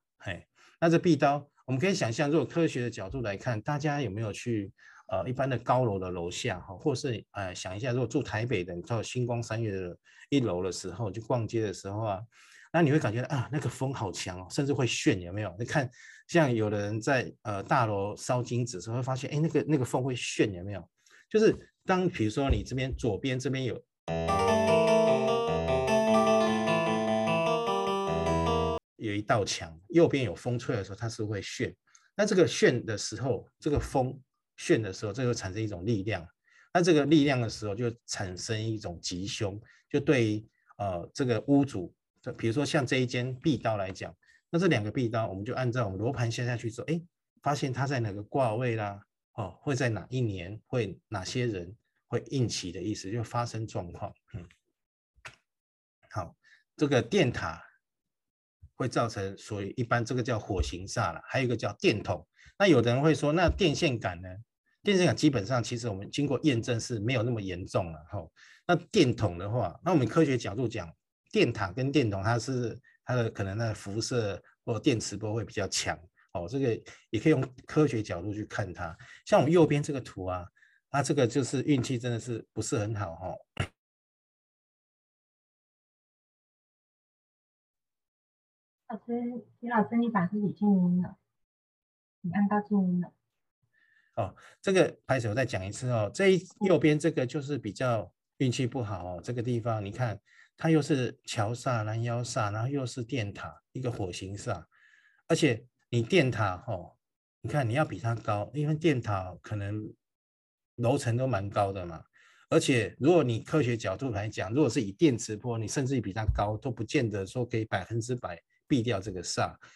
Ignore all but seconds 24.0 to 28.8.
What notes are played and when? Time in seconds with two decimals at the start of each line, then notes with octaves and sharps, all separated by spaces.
24.08 E2
24.28 G2 G4
24.39 A#4
24.48 A3 A4
24.67 E3 A#4
24.87 A3 A#4
25.07 C3
25.28 A#3
25.48 E2
25.68 C3
25.88 A3 A4
26.07 A2
26.14 G4
26.27 A3
26.41 F4
26.47 A2
26.67 E3 F4
26.87 A2
27.08 A2
27.27 E3
27.46 A#3
27.67 G3
27.87 G3
28.07 E2
28.26 E2 E4
28.46 A#3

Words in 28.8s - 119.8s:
有一道墙，右边有风吹的时候，它是会炫。那这个炫的时候，这个风炫的时候，这就产生一种力量。那这个力量的时候，就产生一种吉凶，就对于呃这个屋主，就比如说像这一间壁刀来讲，那这两个壁刀，我们就按照我们罗盘下下去说，哎，发现它在哪个卦位啦，哦，会在哪一年，会哪些人会应起的意思，就发生状况。嗯，好，这个电塔会造成，所以一般这个叫火形煞了，还有一个叫电筒。那有的人会说，那电线杆呢？电线杆基本上，其实我们经过验证是没有那么严重了。吼，那电筒的话，那我们科学角度讲，电塔跟电筒，它是它的可能那辐射或电磁波会比较强。哦，这个也可以用科学角度去看它。像我们右边这个图啊，它这个就是运气真的是不是很好。哈，老师，李老师，你把自己静音了，你按到静音了。哦，这个拍手再讲一次哦。这右边这个就是比较运气不好哦。这个地方你看，它又是桥煞、拦腰煞，然后又是电塔，一个火形煞。而且你电塔哦，你看你要比它高，因为电塔可能楼层都蛮高的嘛。而且如果你科学角度来讲，如果是以电磁波，你甚至比它高，都不见得说可以百分之百避掉这个煞。